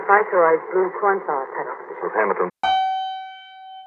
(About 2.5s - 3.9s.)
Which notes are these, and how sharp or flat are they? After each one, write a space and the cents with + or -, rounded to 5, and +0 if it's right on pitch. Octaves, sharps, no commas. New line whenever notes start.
F#5 +45